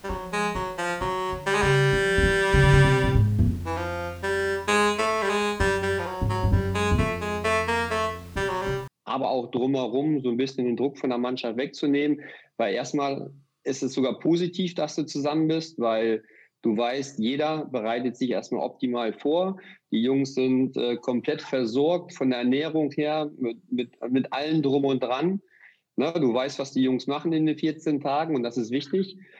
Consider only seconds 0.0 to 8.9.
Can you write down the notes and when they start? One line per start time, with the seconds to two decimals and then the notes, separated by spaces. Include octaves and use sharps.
0.04 G3
0.10 F3 F#3
0.32 G#3
0.55 E3 F#3
0.78 F3
1.01 D#3 F#3
1.32 D3
1.47 G3
1.55 G#3
1.62 C#3 G3
1.93 F3
2.18 F3
2.23 E3
2.54 C#3
2.63 D3
2.73 C#3
2.84 C3
3.04 A2
3.15 G#2
3.39 E2
3.46 F2
3.66 E3
3.77 F3
4.23 G3
4.68 G#3
4.98 A3
5.22 G3
5.30 G#3
5.60 F#2 G3
5.83 G3
5.99 F3
6.06 F#3
6.21 G#2
6.29 F#3
6.43 G2
6.52 F#2 G3
6.75 G#3
6.91 E2
6.98 F2 A3
7.21 G#3
7.44 A3
7.68 A#3
7.90 A3
8.36 B2 G3
8.49 F#3
8.62 C3 G3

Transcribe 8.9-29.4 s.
aber auch drumherum so ein bisschen den Druck von der Mannschaft wegzunehmen, weil erstmal ist es sogar positiv, dass du zusammen bist, weil Du weißt, jeder bereitet sich erstmal optimal vor. Die Jungs sind äh, komplett versorgt von der Ernährung her, mit, mit, mit allem drum und dran. Ne, du weißt, was die Jungs machen in den 14 Tagen und das ist wichtig.